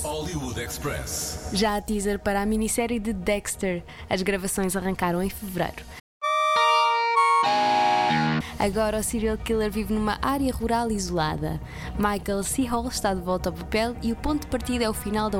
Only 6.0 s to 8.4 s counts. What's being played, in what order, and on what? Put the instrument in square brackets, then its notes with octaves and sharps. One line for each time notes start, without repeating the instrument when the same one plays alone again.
[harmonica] D#5 D6
[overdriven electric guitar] A#4
[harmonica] A#4 C#6
[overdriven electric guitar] D#4 F#4 [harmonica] G#5
[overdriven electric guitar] D#2